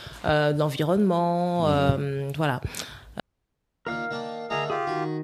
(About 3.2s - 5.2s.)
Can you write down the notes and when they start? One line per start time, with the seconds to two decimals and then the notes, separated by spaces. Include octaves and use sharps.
3.87 A#2 D#3 A#4 F5 F6
4.11 D#3 A#3 D4
4.50 D3 D#3 A3 G#4 A#5
4.70 F4 G4 G#4
4.87 D#3 F#4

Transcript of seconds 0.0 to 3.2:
euh, de l'environnement, mmh. voilà.